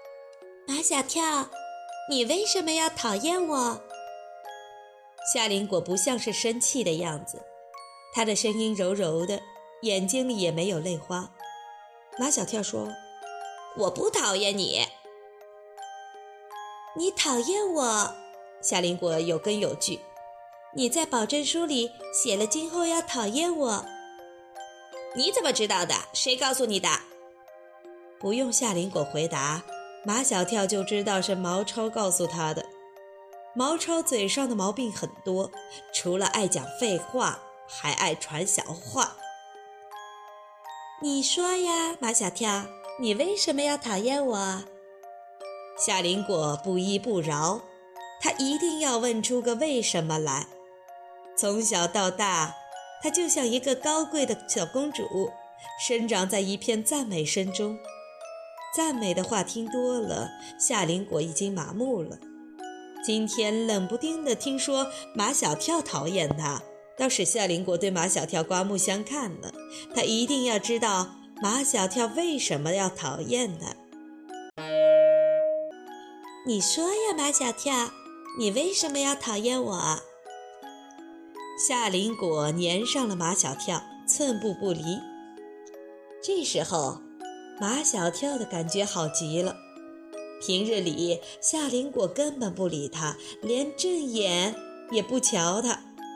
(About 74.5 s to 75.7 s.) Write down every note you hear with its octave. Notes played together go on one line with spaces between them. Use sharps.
D#3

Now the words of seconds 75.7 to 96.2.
你说呀，马小跳，你为什么要讨厌我？夏林果粘上了马小跳，寸步不离。这时候，马小跳的感觉好极了。平日里，夏林果根本不理他，连正眼也不瞧他，